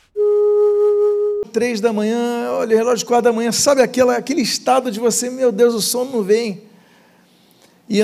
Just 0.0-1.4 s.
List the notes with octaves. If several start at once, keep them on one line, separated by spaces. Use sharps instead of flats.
G#4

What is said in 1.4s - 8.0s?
3 da manhã, olha o relógio 4 da manhã, sabe aquela, aquele estado de você, meu Deus, o sono não vem. E